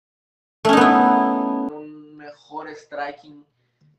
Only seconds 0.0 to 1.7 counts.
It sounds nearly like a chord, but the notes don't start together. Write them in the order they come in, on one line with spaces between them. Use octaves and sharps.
A3 C#4 D#4 B3 E4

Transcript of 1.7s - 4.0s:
un mejor striking